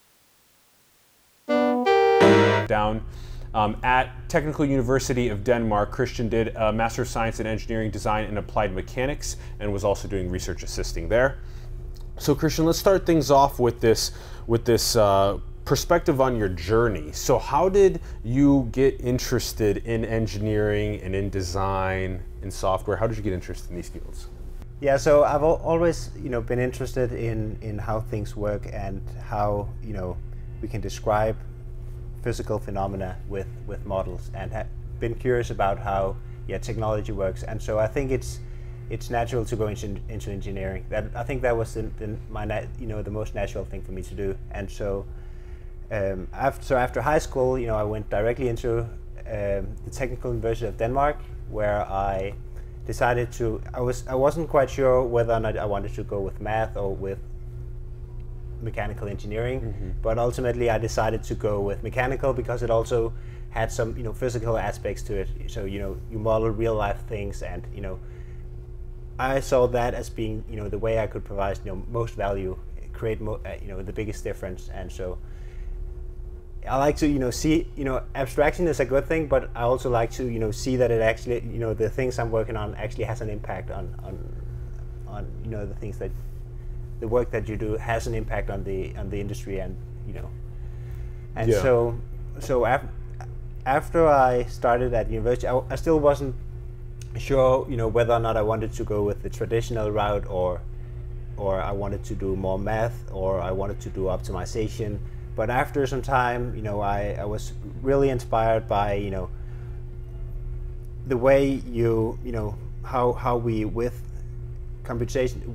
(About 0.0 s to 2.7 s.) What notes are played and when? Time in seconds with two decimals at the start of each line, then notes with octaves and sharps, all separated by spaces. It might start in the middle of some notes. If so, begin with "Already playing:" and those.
1.49 B3 D4
1.86 G4 A#4
2.21 G#2 G3 E4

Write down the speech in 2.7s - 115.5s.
down. Um, at Technical University of Denmark, Christian did a Master of Science in Engineering Design and Applied Mechanics and was also doing research assisting there. So Christian, let's start things off with this with this uh, perspective on your journey. So how did you get interested in engineering and in design and software? How did you get interested in these fields? Yeah, so I've always, you know, been interested in in how things work and how you know we can describe physical phenomena with with models, and been curious about how yeah technology works. And so I think it's it's natural to go into into engineering. That I think that was the, the my you know the most natural thing for me to do. And so um, after so after high school, you know, I went directly into um, the Technical University of Denmark, where I decided to. I was I wasn't quite sure whether or not I wanted to go with math or with mechanical engineering, but ultimately I decided to go with mechanical because it also had some you know physical aspects to it. So you know you model real life things, and you know I saw that as being you know the way I could provide you know most value, create mo- uh, you know the biggest difference, and so. I like to, you know, see, you know, abstraction is a good thing, but I also like to, you know, see that it actually, you know, the things I'm working on actually has an impact on, on, on, you know, the things that, the work that you do has an impact on the on the industry, and you know, and Yeah. so, so af- after I started at university, I, I still wasn't sure, you know, whether or not I wanted to go with the traditional route or, or I wanted to do more math or I wanted to do optimization. But after some time, you know, I, I was really inspired by, you know, the way you, you know, how, how we with computation,